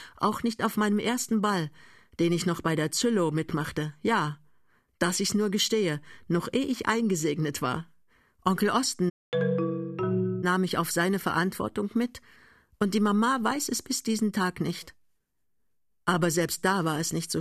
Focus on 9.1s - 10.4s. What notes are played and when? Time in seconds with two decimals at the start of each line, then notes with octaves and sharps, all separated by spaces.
9.33 C#3 F#3 B4
9.41 A#4
9.58 E4
9.99 A#2 F#3 F#4